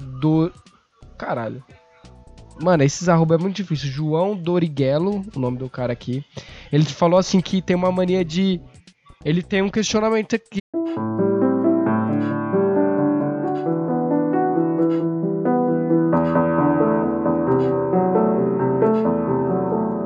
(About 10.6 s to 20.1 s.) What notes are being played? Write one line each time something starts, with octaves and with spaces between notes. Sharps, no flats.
E4
A2
G3
C4
E4
A2
D3
D3
G3
D4
D3
D3
F#4
E3
B3
D4
F#4
E3
E3
E3
G3
B3
E3
E3
E2
E2
D3
A3
E2
E2
C3
C3
F#3
A3
C3
C3
A3
E2
C3
F#3
A3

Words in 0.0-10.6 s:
do. Caralho. Mano, esses arroba é muito difícil. João Doriguelo, o nome do cara aqui. Ele falou assim que tem uma mania de. Ele tem um questionamento aqui.